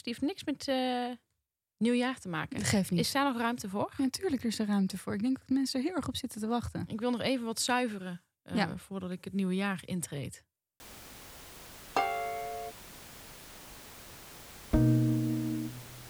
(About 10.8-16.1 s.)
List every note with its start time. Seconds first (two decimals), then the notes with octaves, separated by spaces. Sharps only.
11.96 G4 A4 C#5 F5
14.73 B2 A#3 D#4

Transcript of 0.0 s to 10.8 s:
Die heeft niks met eh, nieuwjaar te maken. Dat geeft niet. Is daar nog ruimte voor? Natuurlijk is er ruimte voor. Ik denk dat mensen er heel erg op zitten te wachten. Ik wil nog even wat zuiveren eh, Ja. voordat ik het nieuwe jaar intreed.